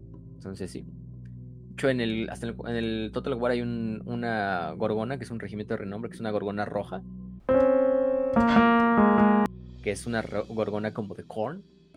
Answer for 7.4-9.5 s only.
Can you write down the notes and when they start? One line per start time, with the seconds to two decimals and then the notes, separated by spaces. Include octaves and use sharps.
7.49 C4
7.54 C#4
8.36 A#3
8.56 A#3
8.97 G#3
9.18 G#3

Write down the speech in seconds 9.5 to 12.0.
Que es una gorgona como de corn.